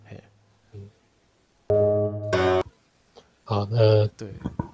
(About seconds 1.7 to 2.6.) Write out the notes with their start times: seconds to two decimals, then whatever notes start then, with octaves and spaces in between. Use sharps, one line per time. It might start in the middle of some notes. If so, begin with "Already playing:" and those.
Already playing: G#2 G#3
2.33 F#2 F#3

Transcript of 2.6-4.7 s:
好，那对，